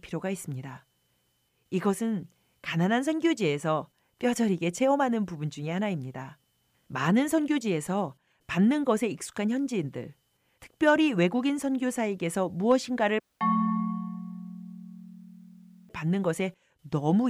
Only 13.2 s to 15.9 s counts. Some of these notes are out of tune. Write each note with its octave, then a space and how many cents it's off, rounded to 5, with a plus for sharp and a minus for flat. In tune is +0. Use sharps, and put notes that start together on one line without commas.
F#3 -40 A3 +0 C#6 +0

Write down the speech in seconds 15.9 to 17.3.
받는 것에 너무